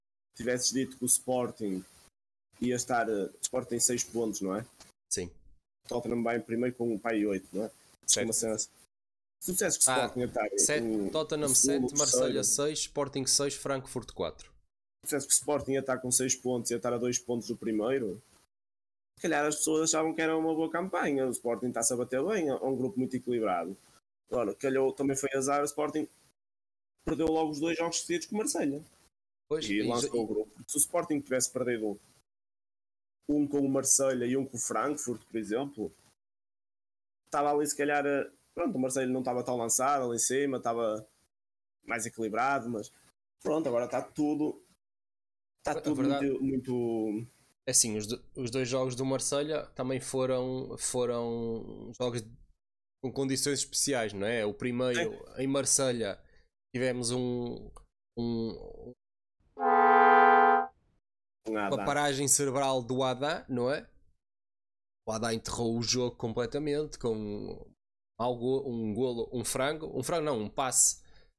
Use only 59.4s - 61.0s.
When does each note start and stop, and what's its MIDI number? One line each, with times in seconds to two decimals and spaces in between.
59.60 60.61 59
59.60 60.61 68
59.60 60.61 69
59.60 60.61 77
59.60 60.61 79
59.60 60.61 84